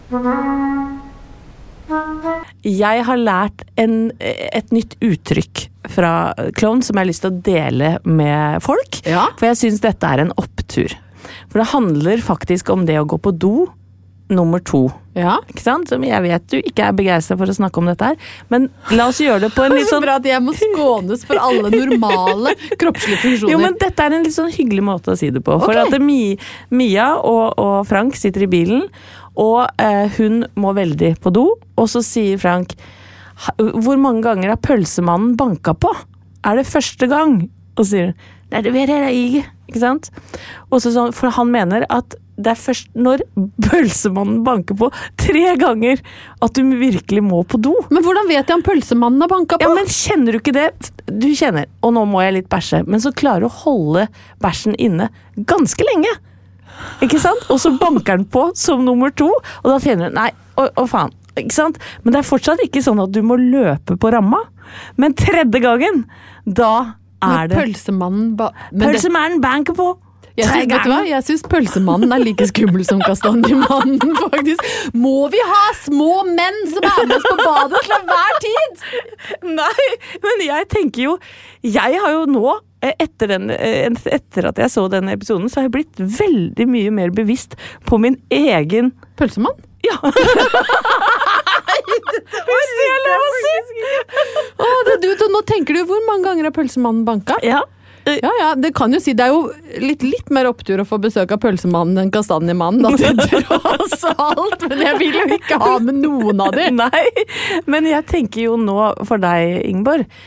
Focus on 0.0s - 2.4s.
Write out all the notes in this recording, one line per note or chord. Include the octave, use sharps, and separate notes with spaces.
B3
B3
C#4
D#4
E4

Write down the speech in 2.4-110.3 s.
jeg har lært en, et nytt uttrykk fra klovn som jeg har lyst til å dele med folk. Ja. For jeg syns dette er en opptur. For det handler faktisk om det å gå på do nummer to. Ja. Ikke sant? Som jeg vet du ikke er begeistra for å snakke om dette her, men la oss gjøre det på en litt er så sånn bra at jeg må skånes for alle normale kroppslige funksjoner. jo, men dette er en litt sånn hyggelig måte å si det på. For at Mi, Mia og, og Frank sitter i bilen, og eh, hun må veldig på do, og så sier Frank Hvor mange ganger har pølsemannen banka på? Er det første gang? Og så sier hun Nei, det vet jeg ikke. Ikke sant? Og så sånn, for han mener at det er først når pølsemannen banker på tre ganger at du virkelig må på do. Men hvordan vet jeg om pølsemannen har banka på? Ja, men kjenner du ikke det? Du kjenner, og nå må jeg litt bæsje, men så klarer du å holde bæsjen inne ganske lenge. Ikke sant? Og så banker den på som nummer to, og da kjenner du Nei, å, å faen. Men det er fortsatt ikke sånn at du må løpe på ramma. Men tredje gangen, da er det pølsemannen ba... Pølsemannen banker på! Jeg synes, vet du hva? Jeg syns pølsemannen er like skummel som kastanjemannen, faktisk. Må vi ha små menn som er med oss på badet til enhver tid? Nei, men jeg tenker jo Jeg har jo nå eh, etter, den, eh, etter at jeg så den episoden, så har jeg blitt veldig mye mer bevisst på min egen Pølsemann? Ja! Hvis det er lov å si! Nå tenker du hvor mange ganger har pølsemannen banka? Ja. Ja, ja, det kan jo si Det er jo litt, litt mer opptur å få besøk av pølsemannen enn kastanjemannen, da, til tross alt. Men jeg vil jo ikke ha med noen av dem. Nei, men jeg tenker jo nå for deg, Ingeborg,